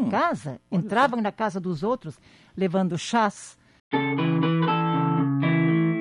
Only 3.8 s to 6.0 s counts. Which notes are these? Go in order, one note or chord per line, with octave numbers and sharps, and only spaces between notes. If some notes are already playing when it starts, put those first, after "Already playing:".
C#3 A4
E3 B4
E3 B4
B4
E3 A4
C#3
C#3
E3 E4
A3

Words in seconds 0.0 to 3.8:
de casa, Olha entravam na casa dos outros, levando chás,